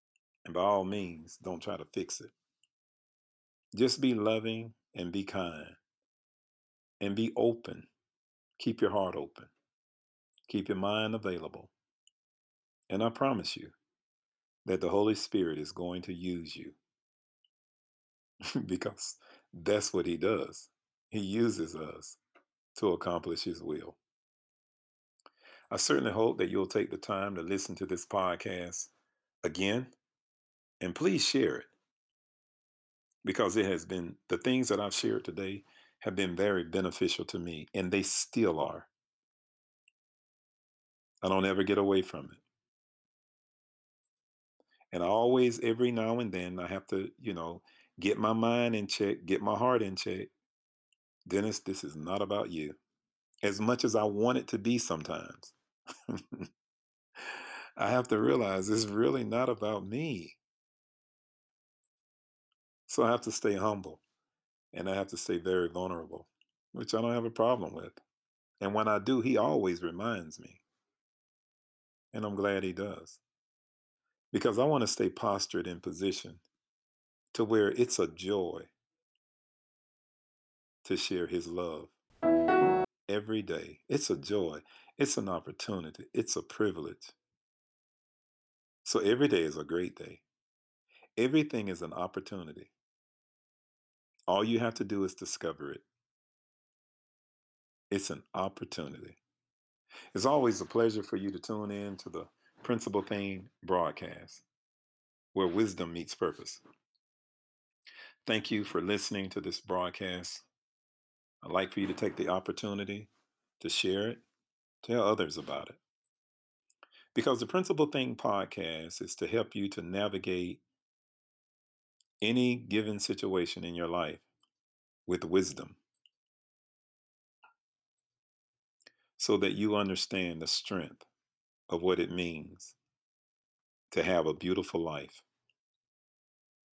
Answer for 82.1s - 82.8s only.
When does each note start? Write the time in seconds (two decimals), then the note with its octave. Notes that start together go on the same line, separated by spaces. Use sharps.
82.22 E2 E4
82.48 F#4
82.61 D#3 F#3